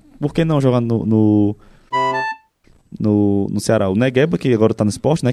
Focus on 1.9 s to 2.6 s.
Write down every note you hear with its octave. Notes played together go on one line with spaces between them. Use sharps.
C3 B5
A5